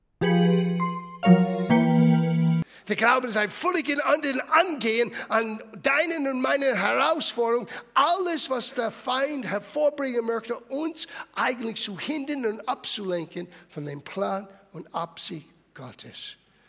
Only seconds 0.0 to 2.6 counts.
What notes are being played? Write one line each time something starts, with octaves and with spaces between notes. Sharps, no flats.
F3 G4 G#4 B4 C#7 F#7
C6
F3 F#3 A#4 C#5 F5
E3 A#3 B4 G5 C#7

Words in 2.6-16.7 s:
Der Glaube ist ein völlig anderen Angehen an deinen und meinen Herausforderungen. Alles, was der Feind hervorbringen möchte, uns eigentlich zu hindern und abzulenken von dem Plan und Absicht Gottes.